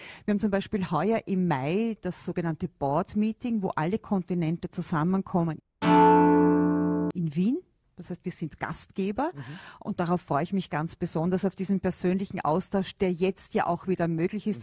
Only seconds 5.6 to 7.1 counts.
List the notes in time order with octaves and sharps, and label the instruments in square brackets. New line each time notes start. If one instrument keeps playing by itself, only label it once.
[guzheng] F2 A3 D4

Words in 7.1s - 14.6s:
in Wien Das heißt, wir sind Gastgeber mhm. und darauf freue ich mich ganz besonders auf diesen persönlichen Austausch, der jetzt ja auch wieder möglich ist.